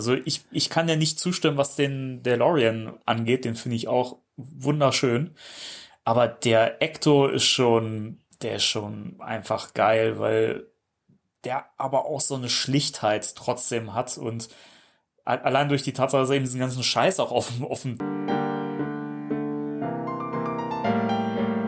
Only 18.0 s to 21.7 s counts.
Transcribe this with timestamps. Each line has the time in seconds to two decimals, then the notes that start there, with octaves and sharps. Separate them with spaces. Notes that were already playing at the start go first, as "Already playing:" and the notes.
Already playing: D3 G3 A#3
18.28 D3 G3 A#3 G5
18.79 D3 A3
19.30 D3 A3
19.81 C3 E3 A#3 F5
20.07 C6
20.20 D6
20.32 C3 E3 A#3 C6
20.46 D6
20.58 A#5
20.71 A5
20.84 A2 G3 A#3 F5
21.09 G5
21.35 A2 G3 A#3